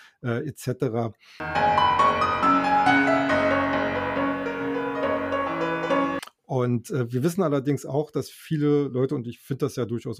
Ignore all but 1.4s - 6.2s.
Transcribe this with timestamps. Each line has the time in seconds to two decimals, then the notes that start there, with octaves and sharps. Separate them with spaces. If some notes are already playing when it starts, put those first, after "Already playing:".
Already playing: E2 D#3
1.55 F#1 G#5
1.78 B5
1.99 F#1 C#6
2.21 D#6
2.43 F#2 E6
2.64 G#5
2.86 C#3 F#5
3.07 E5
3.29 F#1 D#5
3.51 C#5
3.73 F#1
3.95 B4
4.16 F#2 C#5
4.46 A#4
4.60 C#3
4.74 B4
4.95 D#5
5.03 F#1 C#5
5.32 C#5
5.46 E3
5.61 B4
5.83 B4
5.90 F#2 C#5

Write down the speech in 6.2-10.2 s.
Und äh, wir wissen allerdings auch, dass viele Leute, und ich finde das ja durchaus